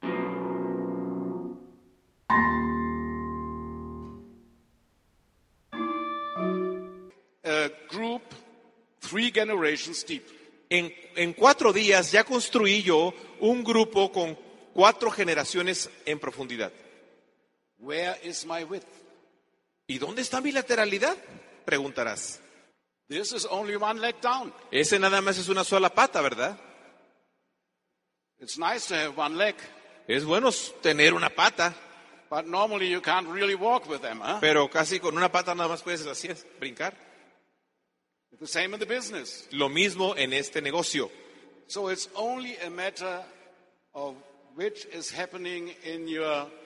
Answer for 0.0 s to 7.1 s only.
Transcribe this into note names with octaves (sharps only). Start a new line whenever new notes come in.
F#2 B2 F3
D#1 C6 A6 A#6
A#3 D#4 E4 D5
F#3 E4 F#4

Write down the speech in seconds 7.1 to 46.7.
a group three generations deep. En, en cuatro días ya construí yo un grupo con cuatro generaciones en profundidad. Where is my width? ¿Y dónde está mi lateralidad? Preguntarás. This is only one leg down. Ese nada más es una sola pata, ¿verdad? It's nice to have one leg, Es bueno tener una pata, but normally you can't really walk with them. Huh? pero casi con una pata nada más puedes así es, brincar. The same in the business. Lo mismo en este negocio. So it's only a matter of which is happening in your